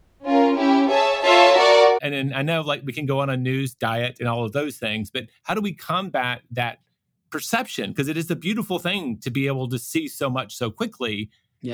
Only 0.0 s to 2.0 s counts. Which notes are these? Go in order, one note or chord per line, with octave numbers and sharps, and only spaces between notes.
C#4 F4 A#4
C#4 E4 G4
G#4 C#5 E5 A5
F4 A4 C#5 E5 A5
F#4 A#4 D5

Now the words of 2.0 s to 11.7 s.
and I know like we can go on a news diet and all of those things, but how do we combat that perception because it is a beautiful thing to be able to see so much so quickly yeah.